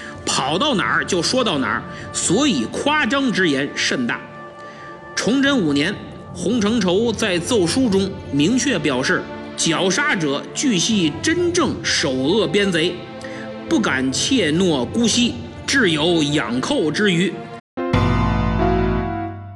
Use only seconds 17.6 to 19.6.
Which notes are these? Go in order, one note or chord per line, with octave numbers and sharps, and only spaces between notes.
C4 F4 C5
A1 G2 B2 C6 C7
E4 F#4 F5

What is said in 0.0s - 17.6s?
跑到哪儿就说到哪儿，所以夸张之言甚大。崇祯五年。洪承畴在奏书中明确表示，绞杀者俱系真正首恶边贼，不敢怯懦姑息，至有养寇之余；